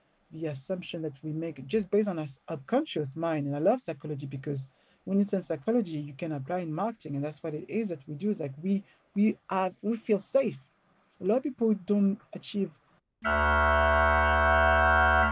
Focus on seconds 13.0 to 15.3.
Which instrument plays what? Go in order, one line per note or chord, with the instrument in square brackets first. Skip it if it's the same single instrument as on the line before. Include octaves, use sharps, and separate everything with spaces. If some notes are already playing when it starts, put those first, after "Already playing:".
[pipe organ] D2 E5 F#5 F6 G6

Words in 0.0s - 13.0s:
the assumption that we make just based on our subconscious mind. And I love psychology because when it's in psychology, you can apply in marketing, and that's what it is that we do. Is like we we have we feel safe. A lot of people don't achieve,